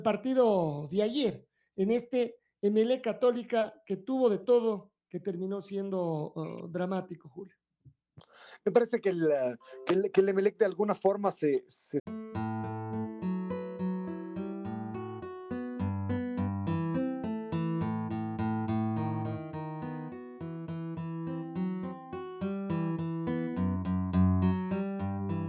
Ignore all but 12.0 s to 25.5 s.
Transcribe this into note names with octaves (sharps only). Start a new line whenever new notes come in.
A3
A2
A3
A3
F#3
B4
F#3
E4
G3
A2
F#4
F#4
B3
G2
B3
G2
E3
C4
A3
E3
A2
A2
A2
A2
D#3
D#3
D#3
B3
F#4
E3
E3
E3
C4
F#3
C4
F#4
G3
E3
E3
B3
F#2
F#2
F#2
F#3
G3
G2
E3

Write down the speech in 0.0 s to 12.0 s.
partido de ayer, en este MLE Católica que tuvo de todo, que terminó siendo uh, dramático, Julio. Me parece que el, que el, que el Emelec de alguna forma se, se,